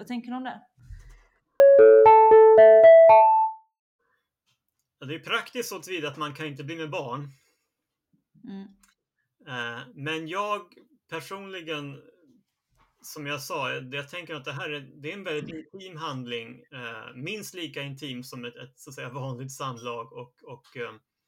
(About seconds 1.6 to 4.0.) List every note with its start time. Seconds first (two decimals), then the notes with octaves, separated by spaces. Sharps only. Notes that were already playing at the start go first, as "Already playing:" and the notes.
Already playing: C#5
1.79 A4
2.06 A5
2.31 A4
2.58 E5
2.84 E5
3.09 A5